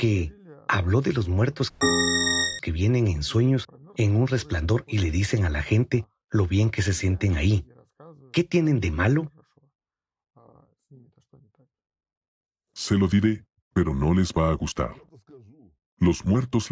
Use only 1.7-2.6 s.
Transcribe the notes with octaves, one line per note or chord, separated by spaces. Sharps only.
F2 G#4 D6 A#6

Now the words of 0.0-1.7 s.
que habló de los muertos